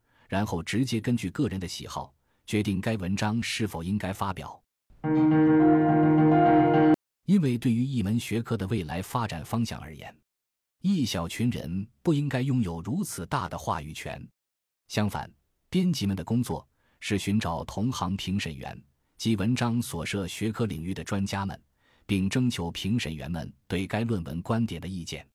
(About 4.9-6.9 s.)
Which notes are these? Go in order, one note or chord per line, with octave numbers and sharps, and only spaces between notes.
D#3
D#3
D#3
D#3
F4
F4
D#3
D#3
D#3
F4
D#3
D#3
D#3